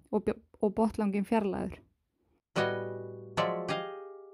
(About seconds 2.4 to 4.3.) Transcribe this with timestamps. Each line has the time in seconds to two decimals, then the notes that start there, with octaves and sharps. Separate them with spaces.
2.56 A2 G3 B3 F#4 D#5 G#5
3.37 F3 F#3 G#3 C#5 D5 E5
3.68 G4 G#4 D#5 F5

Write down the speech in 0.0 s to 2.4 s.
og, og botlangin fjarlæður.